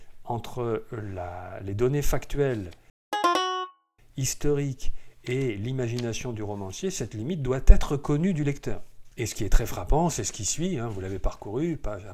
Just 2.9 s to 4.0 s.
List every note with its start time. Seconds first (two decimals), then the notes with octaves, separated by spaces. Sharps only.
3.13 G#4
3.24 F4
3.35 F#4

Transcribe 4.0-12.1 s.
historiques et l'imagination du romancier, cette limite doit être connue du lecteur. Et ce qui est très frappant, c'est ce qui suit, hein, vous l'avez parcouru à